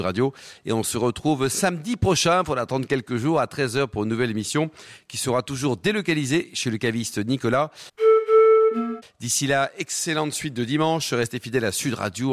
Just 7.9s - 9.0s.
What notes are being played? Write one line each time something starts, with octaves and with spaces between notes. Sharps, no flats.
A4
A4
A#3